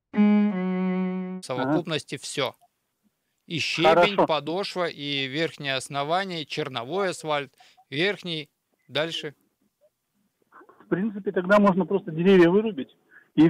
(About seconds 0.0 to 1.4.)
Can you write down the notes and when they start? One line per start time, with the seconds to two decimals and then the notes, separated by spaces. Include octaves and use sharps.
0.14 G#3
0.54 F#3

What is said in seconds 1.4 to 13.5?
совокупности ага. все. И щебень, Хорошо. подошва, и верхнее основание, черновой асфальт, верхний, дальше. В принципе, тогда можно просто деревья вырубить, и